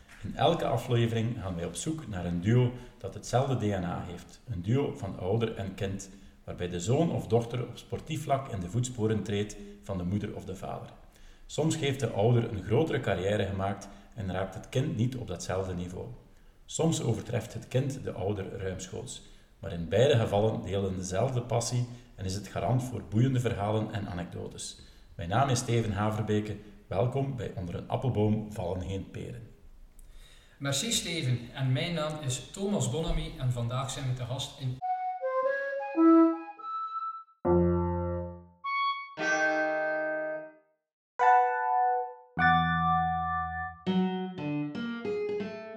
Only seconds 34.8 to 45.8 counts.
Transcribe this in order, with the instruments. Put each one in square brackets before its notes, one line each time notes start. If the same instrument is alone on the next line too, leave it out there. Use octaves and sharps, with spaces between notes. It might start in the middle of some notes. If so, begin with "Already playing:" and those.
[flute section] F#5
C5
C#5
G#5
E4
G#5
E6
[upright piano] F2
[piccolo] C#6
[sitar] D#3 A3 G4
[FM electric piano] B4 F#5 A5
E2 F#5 D6 A6
[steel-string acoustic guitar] F#3
D3
A#3
G#4
G#4
A3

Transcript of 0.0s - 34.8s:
In elke aflevering gaan wij op zoek naar een duo dat hetzelfde DNA heeft. Een duo van ouder en kind, waarbij de zoon of dochter op sportief vlak in de voetsporen treedt van de moeder of de vader. Soms heeft de ouder een grotere carrière gemaakt en raakt het kind niet op datzelfde niveau. Soms overtreft het kind de ouder ruimschoots, maar in beide gevallen delen dezelfde passie en is het garant voor boeiende verhalen en anekdotes. Mijn naam is Steven Haverbeke. Welkom bij Onder een appelboom vallen geen peren. Merci Steven en mijn naam is Thomas Bonamy en vandaag zijn we te gast in